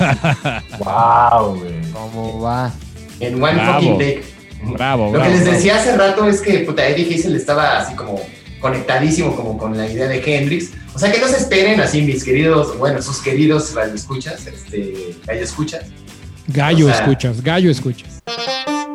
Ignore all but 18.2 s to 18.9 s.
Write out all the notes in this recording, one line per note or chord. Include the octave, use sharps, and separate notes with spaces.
A#3
A#3
C4
D4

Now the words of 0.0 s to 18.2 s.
Wow, güey. ¿Cómo va? en one Bravo. fucking take. Bravo, Lo que bravo. les bravo. decía hace rato es que puta, Eddie Hazel estaba así como conectadísimo como con la idea de Hendrix. O sea que no se esperen así, mis queridos, bueno, sus queridos radioescuchas, este, gallo escuchas. Gallo O sea- escuchas, gallo escuchas.